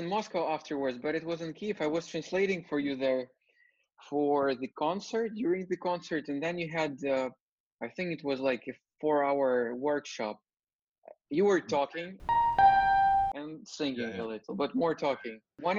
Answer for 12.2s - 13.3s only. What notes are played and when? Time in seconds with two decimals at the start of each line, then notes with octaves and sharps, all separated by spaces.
12.29 A#5
12.59 G5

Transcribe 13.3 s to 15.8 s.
and singing yeah, yeah. a little, but more talking. One